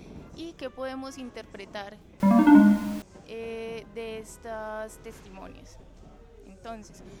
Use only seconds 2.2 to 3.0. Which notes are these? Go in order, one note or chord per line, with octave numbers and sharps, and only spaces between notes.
G3
A#3
D#4
D4
G#3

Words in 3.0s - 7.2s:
eh, de estos testimonios? Entonces,